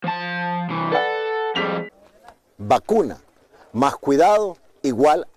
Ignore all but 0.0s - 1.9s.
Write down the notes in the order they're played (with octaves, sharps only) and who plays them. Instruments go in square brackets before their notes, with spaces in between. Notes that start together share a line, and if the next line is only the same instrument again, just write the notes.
[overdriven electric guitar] F3 A5
C2 E3
[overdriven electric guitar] A4 [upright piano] B4 D5 F#5
[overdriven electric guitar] F2 G3 [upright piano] G#3 B6 F7